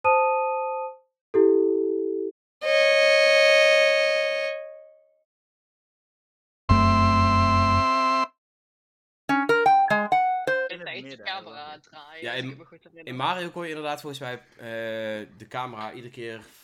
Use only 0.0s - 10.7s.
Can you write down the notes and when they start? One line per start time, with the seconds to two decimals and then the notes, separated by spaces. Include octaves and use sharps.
0.04 C5 A5 D#6 D#7
1.34 E4 G4 A4
2.64 C#5 D#5
6.69 F1 F#2 A3 C4 E5 C6
9.29 C#4
9.49 A#4
9.66 G5
9.90 G#3
10.12 F#5
10.47 C5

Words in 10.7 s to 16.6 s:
hele tijd de camera hoor. draaien. Ja, in-. In Mario kon je inderdaad volgens mij eh, de camera iedere keer